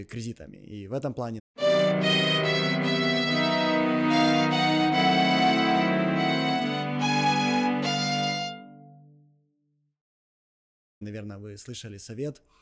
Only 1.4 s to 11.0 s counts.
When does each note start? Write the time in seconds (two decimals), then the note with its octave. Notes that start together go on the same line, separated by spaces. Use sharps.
1.60 C3 D#3 F#3 B3 D5
2.02 D#5
2.43 E5
2.85 E5
3.27 D#3 F#3 B3 D#4
4.10 F5
4.51 F#5
4.93 D#3 F#3 A3 C4 E4 F#5
6.18 F#5
6.59 D3 G3 B3
7.01 G#5
7.84 F5